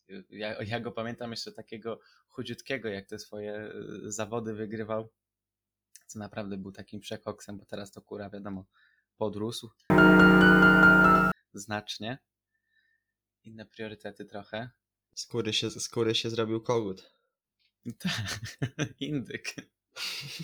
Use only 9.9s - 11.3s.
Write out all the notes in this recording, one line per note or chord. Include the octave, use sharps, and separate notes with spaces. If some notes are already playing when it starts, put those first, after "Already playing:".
Already playing: F#1 F#2 D#3
F6
F6
F#6
F6
F6
E6
E6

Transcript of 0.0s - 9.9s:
Ja, ja go pamiętam jeszcze takiego chudziutkiego, jak te swoje y, zawody wygrywał. Co naprawdę był takim przekoksem, bo teraz to Kura, wiadomo, podrósł